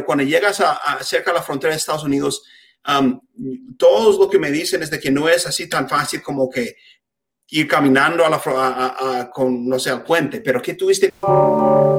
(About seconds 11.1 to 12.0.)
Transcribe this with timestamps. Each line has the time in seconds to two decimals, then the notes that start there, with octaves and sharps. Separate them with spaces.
11.23 D3 F#3 G3
11.43 A3
11.59 G3 G4
11.74 D3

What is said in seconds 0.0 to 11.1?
cuando llegas a, a cerca de la frontera de Estados Unidos, um, todos lo que me dicen es de que no es así tan fácil como que ir caminando a la, con, no sé, al puente, pero ¿qué tuviste